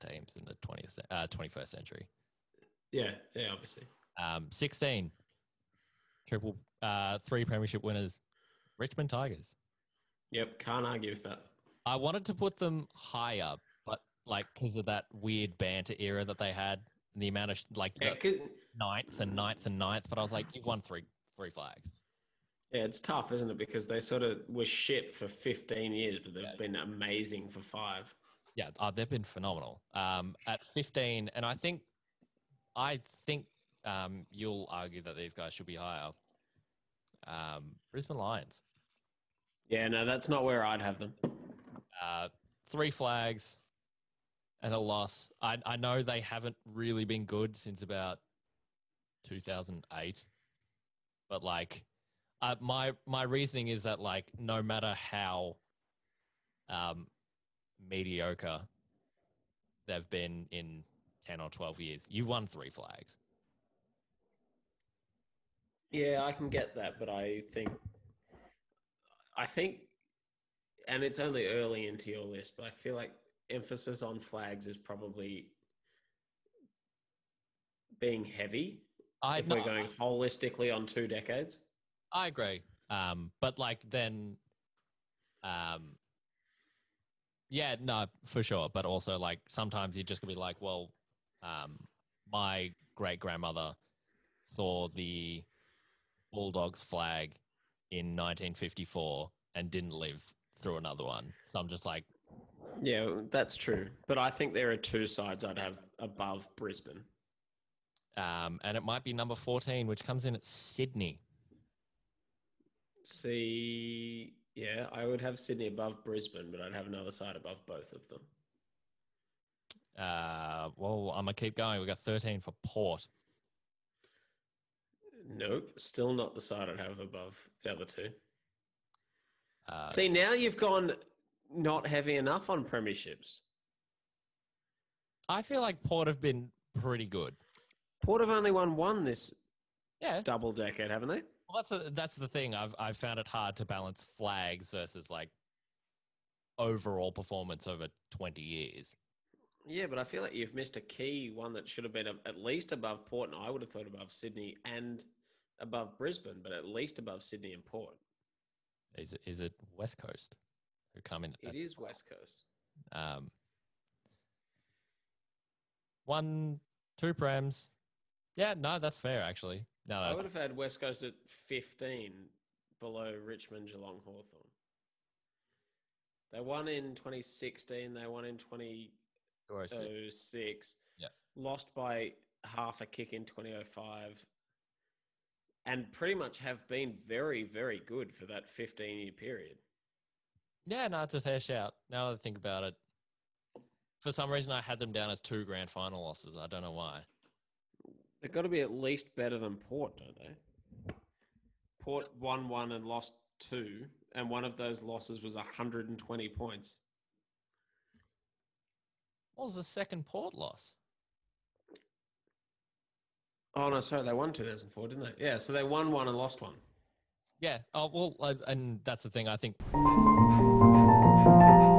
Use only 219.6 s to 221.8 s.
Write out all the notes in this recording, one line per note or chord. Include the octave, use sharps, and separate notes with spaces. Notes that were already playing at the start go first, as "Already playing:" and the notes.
D3 A#5
C6
A3
C6
A#2 A#5
G3 A#5
A#2 C6
A#5
A#2 A5
F3 A#5
F3
A5
G3 A#5